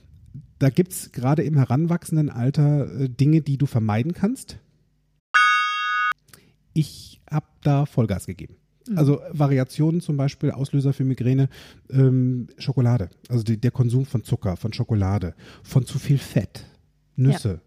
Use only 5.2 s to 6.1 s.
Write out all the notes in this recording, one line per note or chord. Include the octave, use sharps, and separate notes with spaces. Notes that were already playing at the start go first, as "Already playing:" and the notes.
D#6 F#6 G#6 C#7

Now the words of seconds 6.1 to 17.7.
Ich habe da Vollgas gegeben. Also Variationen zum Beispiel, Auslöser für Migräne, ähm, Schokolade. Also die, der Konsum von Zucker, von Schokolade, von zu viel Fett, Nüsse ja.